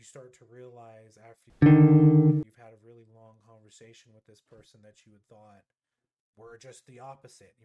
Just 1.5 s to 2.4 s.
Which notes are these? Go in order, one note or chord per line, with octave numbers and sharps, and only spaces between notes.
D3 D#3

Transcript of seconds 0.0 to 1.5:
start to realize after